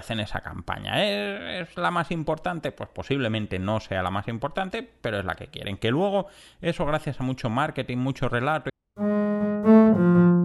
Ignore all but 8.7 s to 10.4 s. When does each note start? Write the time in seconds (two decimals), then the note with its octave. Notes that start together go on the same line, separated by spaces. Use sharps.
8.99 G#3
9.64 A3
9.97 F3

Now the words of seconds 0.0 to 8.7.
hacen esa campaña. ¿Es, la más importante? Pues posiblemente no sea la más importante, pero es la que quieren. Que luego eso gracias a mucho marketing, mucho relato